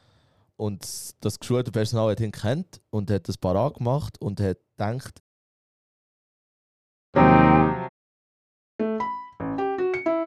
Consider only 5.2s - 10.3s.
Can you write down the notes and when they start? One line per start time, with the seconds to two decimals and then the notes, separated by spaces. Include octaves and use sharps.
7.16 D#2 C3 F3 F#3 C4 D#4 G4 G5
8.79 A3
9.00 B5
9.40 A1
9.58 G4
9.78 F#4
9.94 C#7
10.06 E4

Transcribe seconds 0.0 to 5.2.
Und das geschulte Personal hat ihn kennt und hat das parat gemacht und hat gedacht,